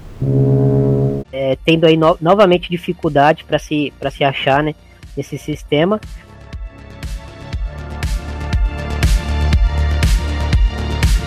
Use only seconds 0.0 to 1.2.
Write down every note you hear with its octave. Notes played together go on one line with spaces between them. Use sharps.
C#2 C3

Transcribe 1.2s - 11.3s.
tendo aí no, novamente dificuldade para se, se achar né, nesse sistema.